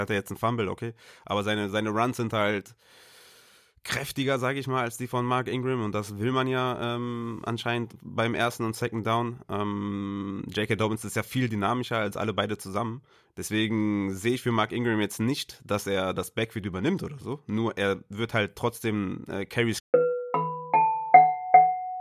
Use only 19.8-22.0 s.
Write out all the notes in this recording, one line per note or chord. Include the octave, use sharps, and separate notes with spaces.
B4
B5
A5
F#5
F#5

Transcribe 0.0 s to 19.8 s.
hat er jetzt einen Fumble, okay. Aber seine, seine Runs sind halt, kräftiger, sage ich mal, als die von Mark Ingram und das will man ja ähm, anscheinend beim ersten und Second Down. Ähm, J.K. Dobbins ist ja viel dynamischer als alle beide zusammen. Deswegen sehe ich für Mark Ingram jetzt nicht, dass er das Backfield übernimmt oder so. Nur er wird halt trotzdem äh, Carries